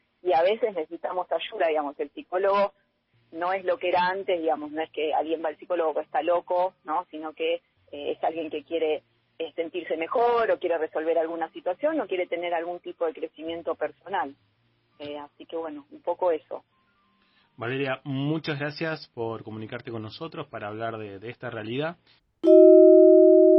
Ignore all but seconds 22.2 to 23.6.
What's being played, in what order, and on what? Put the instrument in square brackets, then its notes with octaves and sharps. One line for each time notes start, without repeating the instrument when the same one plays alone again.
[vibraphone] E4 F#4 D#5